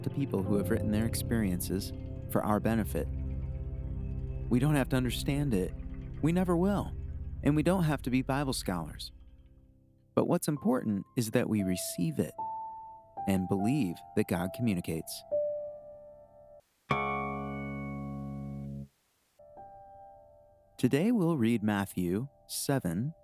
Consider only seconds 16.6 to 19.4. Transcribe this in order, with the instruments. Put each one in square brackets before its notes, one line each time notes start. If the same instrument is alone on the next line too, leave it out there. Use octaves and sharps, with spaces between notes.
[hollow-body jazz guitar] C#2 [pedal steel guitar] F#5 C#6 D6